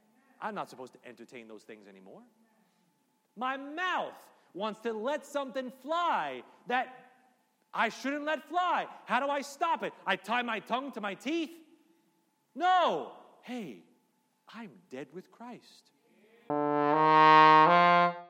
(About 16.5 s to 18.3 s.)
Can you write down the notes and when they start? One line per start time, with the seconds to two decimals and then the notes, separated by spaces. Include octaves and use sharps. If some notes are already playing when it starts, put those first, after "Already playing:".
Already playing: D3
16.93 D#3
17.67 F3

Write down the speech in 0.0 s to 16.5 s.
I'm not supposed to entertain those things anymore. My mouth wants to let something fly that I shouldn't let fly. How do I stop it? I tie my tongue to my teeth? No. Hey, I'm dead with Christ.